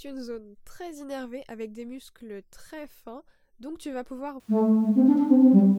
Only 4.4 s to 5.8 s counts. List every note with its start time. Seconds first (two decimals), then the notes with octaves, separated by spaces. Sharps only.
4.49 A3
4.84 A3
4.95 C4
5.07 D4
5.18 D4
5.29 C4
5.42 C4
5.53 G3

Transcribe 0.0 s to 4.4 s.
une zone très innervée avec des muscles très fins, donc tu vas pouvoir